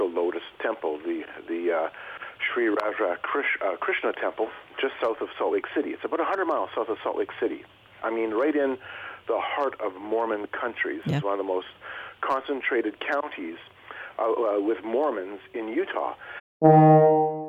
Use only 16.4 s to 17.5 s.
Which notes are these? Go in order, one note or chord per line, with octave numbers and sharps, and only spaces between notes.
D#3